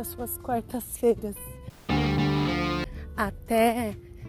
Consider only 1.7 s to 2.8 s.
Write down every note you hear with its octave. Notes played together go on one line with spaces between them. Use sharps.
D2 G3
A#3
G3
D2 G3
D3
D2 F3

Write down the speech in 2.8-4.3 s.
até